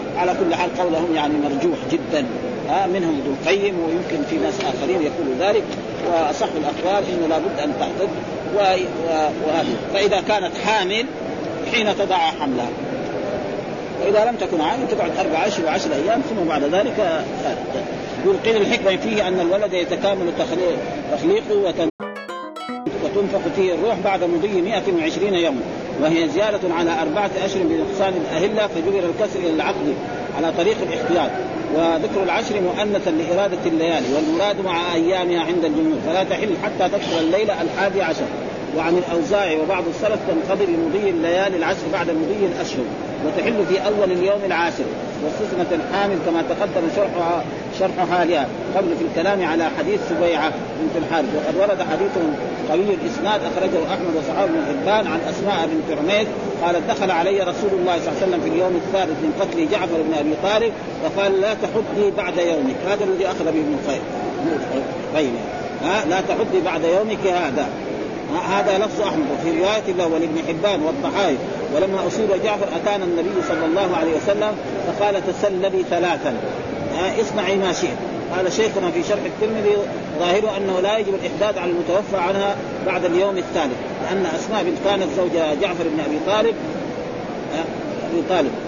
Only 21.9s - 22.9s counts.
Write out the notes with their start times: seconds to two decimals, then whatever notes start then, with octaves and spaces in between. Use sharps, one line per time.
22.00 G#3 B4 D5
22.16 C#5 E5 C#6
22.29 F4 C5 B5
22.43 D#4
22.56 E5 F#5
22.69 B3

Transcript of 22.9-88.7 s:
وتنفخ فيه الروح بعد مضي 120 يوما وهي زيادة على أربعة اشهر بنقصان الأهلة فجبر الكسر إلى العقد على طريق الاحتياط. وذكر العشر مؤنثا لإرادة الليالي والمراد مع أيامها عند الجمهور فلا تحل حتى تدخل الليلة الحادي عشر. وعن الأوزاع وبعض السلف تنقضي بمضي الليالي العشر بعد مضي الأشهر وتحل في أول اليوم العاشر واستثنت الحامل كما تقدم شرحها شرح حالها قبل في الكلام على حديث سبيعة بنت الحارث. وقد ورد حديث قوي الإسناد أخرجه أحمد وصحابه بن حبان عن أسماء بنت عميس قالت دخل علي رسول الله صلى الله عليه وسلم في اليوم الثالث من قتل جعفر بن أبي طالب وقال لا تحدي بعد يومك. هذا الذي أخذ به ابن الخير ها؟ لا تحدي بعد يومك هذا. هذا لفظ أحمد وفي رواية له ولابن حبان والطحاوي ولما أصيب جعفر أتانا النبي صلى الله عليه وسلم فقال تسللي ثلاثا. اصنعي ما شئت. هذا شيخنا في شرح الترمذي ظاهره أنه لا يجب الاحداد على المتوفى عنها بعد اليوم الثالث لأن أسماء بنت كانت زوجة جعفر بن أبي طالب أبي طالب